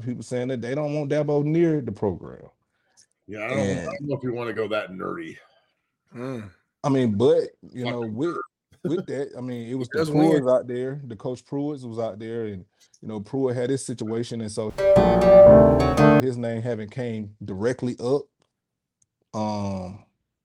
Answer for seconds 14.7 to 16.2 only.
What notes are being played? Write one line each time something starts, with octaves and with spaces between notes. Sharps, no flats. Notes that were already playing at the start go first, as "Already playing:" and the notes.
G3
A#1 A#2 F#3 A3
G3
D2 C3 D#3 A3
F#3
D3 D#3 A3 D4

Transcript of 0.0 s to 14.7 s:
of people saying that they don't want Dabo near the program. Yeah, I don't, I don't know if you want to go that nerdy. mm. I mean, but you know, with with that, I mean, it was the. Pruitts out there. The coach Pruitt was out there, and you know, Pruitt had his situation, and so